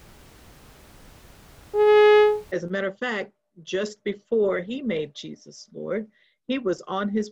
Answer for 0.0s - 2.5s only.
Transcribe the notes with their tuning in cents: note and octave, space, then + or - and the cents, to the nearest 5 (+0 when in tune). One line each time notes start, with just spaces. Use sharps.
G#4 +25